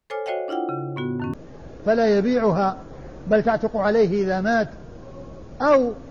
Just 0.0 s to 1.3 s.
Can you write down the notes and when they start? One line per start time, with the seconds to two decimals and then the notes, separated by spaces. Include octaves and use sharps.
0.10 A4 C5 C#5 G#5 D6 F6
0.26 F#4 C5 C#5 D#5 F5 G5
0.48 D4 E4 F4 F#5 G5
0.69 C#3
0.96 A2 B3 F#4
1.20 F#2 D#3 C#4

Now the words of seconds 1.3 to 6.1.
فلا يبيعها بل تعتق عليه إذا مات أو